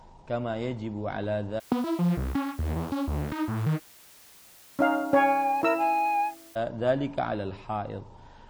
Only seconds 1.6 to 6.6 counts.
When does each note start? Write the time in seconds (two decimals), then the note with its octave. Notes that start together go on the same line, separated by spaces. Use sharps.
1.72 B3
1.84 E4
1.99 F3
2.17 C2
2.35 C#4
2.59 D#2
2.76 E2
2.92 C#4
3.07 D2
3.32 D#4
3.48 A2
3.66 D#3
4.79 C#4 D#4 F5
5.13 C#4 C#5 G#5
5.63 E4 A#4 E6
5.78 G#5